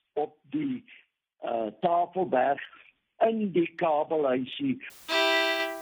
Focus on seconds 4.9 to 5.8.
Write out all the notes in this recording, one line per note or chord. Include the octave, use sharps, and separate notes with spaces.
E4 G4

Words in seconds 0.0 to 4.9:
op die eh uh, Tafelberg in die kabelhuisie